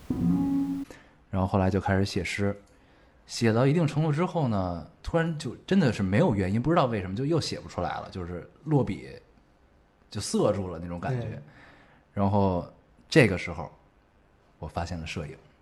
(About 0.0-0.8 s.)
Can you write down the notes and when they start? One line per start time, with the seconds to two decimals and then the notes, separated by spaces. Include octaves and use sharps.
0.10 B3
0.20 F3
0.30 C#4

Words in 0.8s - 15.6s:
然后后来就开始写诗，写到一定程度之后呢，突然就真的是没有原因，不知道为什么就又写不出来了，就是落笔就涩住了那种感觉。嗯然后这个时候，我发现了摄影。